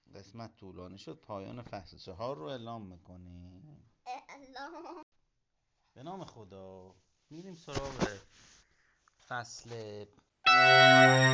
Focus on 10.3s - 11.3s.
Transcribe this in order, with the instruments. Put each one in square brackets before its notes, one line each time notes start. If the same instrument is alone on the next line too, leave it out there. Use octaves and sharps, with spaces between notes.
[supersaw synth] C3 A#6 [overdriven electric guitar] E5 [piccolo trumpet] F#5